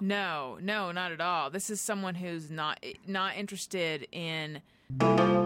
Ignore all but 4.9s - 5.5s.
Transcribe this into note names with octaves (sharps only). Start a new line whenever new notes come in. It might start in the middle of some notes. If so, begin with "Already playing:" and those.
Already playing: C3
E3 G3 A#3 F4 A4
F3